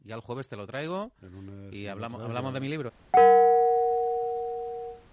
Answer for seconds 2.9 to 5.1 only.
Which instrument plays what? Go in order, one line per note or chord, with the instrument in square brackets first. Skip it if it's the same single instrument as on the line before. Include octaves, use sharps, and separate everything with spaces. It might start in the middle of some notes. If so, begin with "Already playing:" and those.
[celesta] A#4 F#5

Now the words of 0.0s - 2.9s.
Ya el jueves te lo traigo El lunes- y el hablamos, hablamos de mi libro